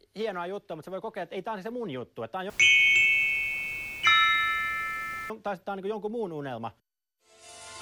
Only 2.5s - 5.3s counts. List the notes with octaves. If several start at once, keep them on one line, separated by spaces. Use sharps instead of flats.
C#7 D#7 E7 F#7 G7
E7
E6 A6 C7 D7 F#7